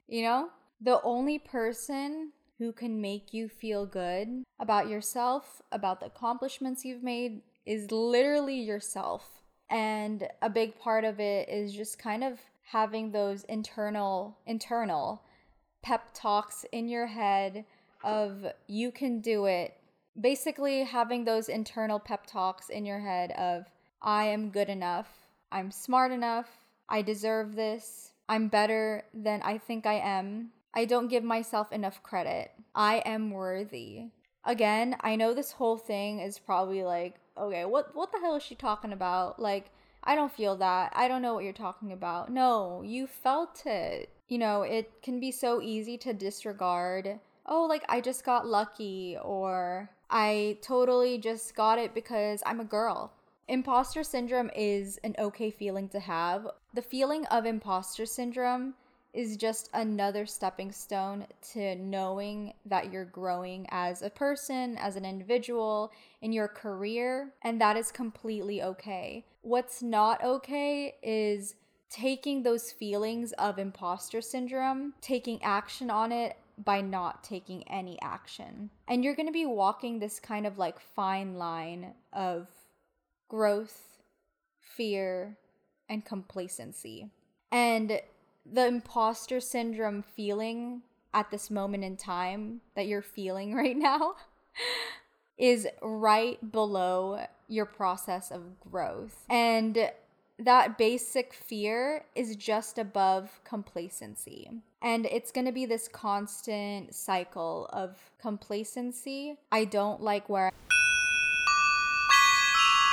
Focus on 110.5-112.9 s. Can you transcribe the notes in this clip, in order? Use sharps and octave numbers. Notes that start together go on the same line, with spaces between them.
F#6 D#7 E7
D6
C#6 D6 G#6 B6 D#7 G7
E6 D#7 F7